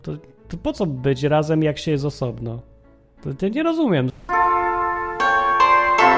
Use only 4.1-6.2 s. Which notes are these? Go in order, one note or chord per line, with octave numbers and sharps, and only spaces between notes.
F4 A4
C#5 G5
C5 D5 C6
C3 F4 A4 C#5 E5 B5